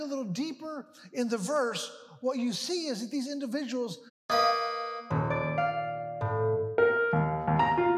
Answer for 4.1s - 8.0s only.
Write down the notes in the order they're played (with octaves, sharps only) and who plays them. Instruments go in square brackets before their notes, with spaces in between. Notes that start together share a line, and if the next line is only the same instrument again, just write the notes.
[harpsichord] A#3 B4 [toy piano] D#5 F5 [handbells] D#6
[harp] D#1
D5
F5
A2
[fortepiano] A#4
D#2
D#2
A#5
F4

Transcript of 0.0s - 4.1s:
little deeper in the verse, what you see is that these individuals